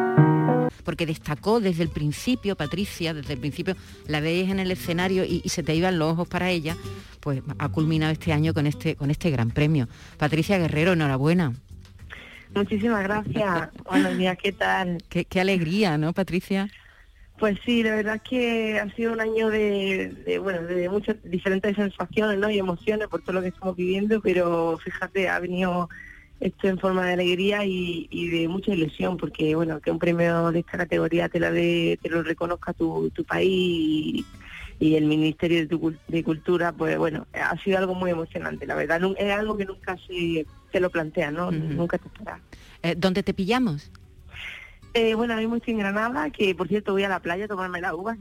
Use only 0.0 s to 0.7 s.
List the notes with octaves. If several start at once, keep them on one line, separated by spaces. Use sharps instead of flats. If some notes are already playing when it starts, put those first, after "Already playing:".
Already playing: A#3 F#4
D#3
B3